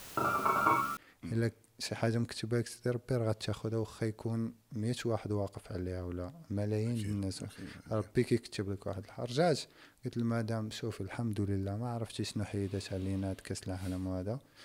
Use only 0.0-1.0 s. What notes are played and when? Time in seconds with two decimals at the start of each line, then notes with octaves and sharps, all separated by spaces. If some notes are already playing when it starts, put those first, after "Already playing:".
0.17 E6
0.25 D6 F6
0.35 D6 F6
0.45 C#6 E6
0.56 D6 F6
0.66 C#6 E6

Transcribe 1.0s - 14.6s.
إلا شي حاجة مكتوبه لك سيدي ربي راه غتاخذها واخا يكون مية واحد واقف عليها ولا ملايين أكيد. الناس. ربي كيكتب لك واحد الحاجة رجعت قلت للمدام شوفي الحمد لله ما عرفتي شنو حيدات علينا هاد كاس العالم وهذا